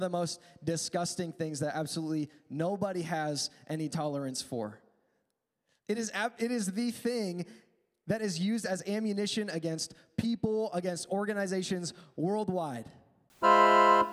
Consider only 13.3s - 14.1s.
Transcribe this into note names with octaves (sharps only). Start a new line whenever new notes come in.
G#3 F4 C5 E5 B5 F6